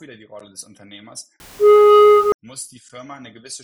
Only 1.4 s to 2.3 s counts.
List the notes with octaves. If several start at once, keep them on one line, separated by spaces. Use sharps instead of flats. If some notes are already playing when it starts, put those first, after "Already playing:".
G#4